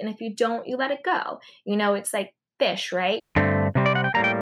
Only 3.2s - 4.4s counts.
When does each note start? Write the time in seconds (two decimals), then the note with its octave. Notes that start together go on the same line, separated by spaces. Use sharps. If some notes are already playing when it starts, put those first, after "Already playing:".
3.36 G2 D3 A3 C4
3.75 C3 G3 C4
3.86 D5
3.95 F#5
4.04 G5
4.14 A2 G3 A#3 A#5
4.24 G5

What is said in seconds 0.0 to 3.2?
And if you don't, you let it go. You know, it's like fish, right?